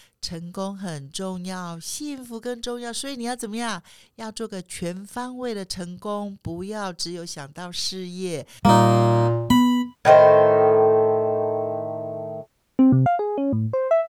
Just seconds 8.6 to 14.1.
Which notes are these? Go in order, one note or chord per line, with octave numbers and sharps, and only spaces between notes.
A#2 G3 A#3 D#4
B3 B5
A2 D#3 A3 C5
C4
C3
F5
G#4
C#4
A2
C5
E5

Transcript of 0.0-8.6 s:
成功很重要，幸福更重要，所以你要怎么样？要做个全方位的成功，不要只有想到事业，